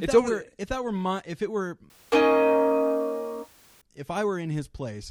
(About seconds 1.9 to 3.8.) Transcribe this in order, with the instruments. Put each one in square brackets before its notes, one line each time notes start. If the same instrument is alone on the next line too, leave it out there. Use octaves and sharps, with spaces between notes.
[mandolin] A#3 C#4 D#4 D#5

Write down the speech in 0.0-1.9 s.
It's that over- were if that were my if it were